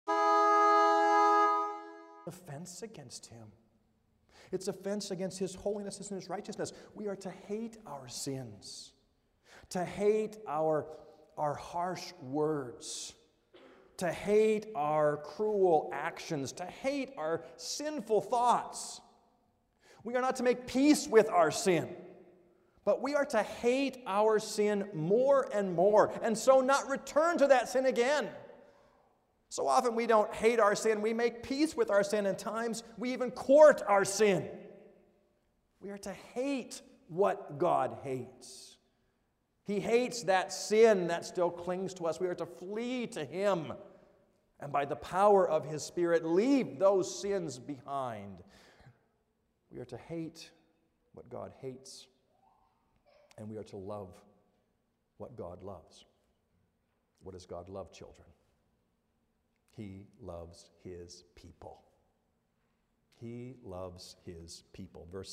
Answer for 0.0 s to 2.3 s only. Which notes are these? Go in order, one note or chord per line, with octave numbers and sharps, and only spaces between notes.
E4 G#4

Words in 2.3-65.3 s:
offense against Him. It's offense against His holiness and His righteousness. We are to hate our sins, to hate our, our harsh words, to hate our cruel actions, to hate our sinful thoughts. We are not to make peace with our sin, but we are to hate our sin more and more, and so not return to that sin again. So often we don't hate our sin, we make peace with our sin, and times we even court our sin. We are to hate what God hates. He hates that sin that still clings to us. We are to flee to Him and by the power of His Spirit leave those sins behind. We are to hate what God hates, and we are to love what God loves. What does God love, children? He loves his people. He loves his people. Verse